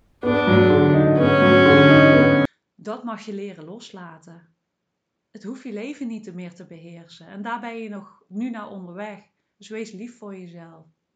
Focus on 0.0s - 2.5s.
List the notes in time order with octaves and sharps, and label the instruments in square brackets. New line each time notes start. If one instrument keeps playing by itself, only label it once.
[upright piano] B3 [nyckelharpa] D4
[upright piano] F#3
D3
D#4
[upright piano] B3 [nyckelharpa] C#4
[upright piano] F#3
D3
D#4
B3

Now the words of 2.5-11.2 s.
dat mag je leren loslaten het hoeft je leven niet meer te beheersen. En daar ben je nog nu naar onderweg. Dus wees lief voor jezelf.